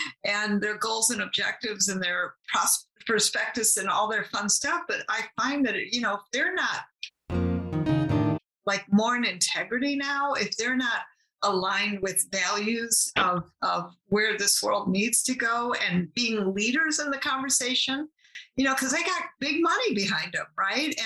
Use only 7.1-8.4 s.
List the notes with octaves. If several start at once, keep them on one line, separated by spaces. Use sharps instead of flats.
F2 F3 A#3
D#3 F3
C#3 D#4
A2 D#3 D4 G4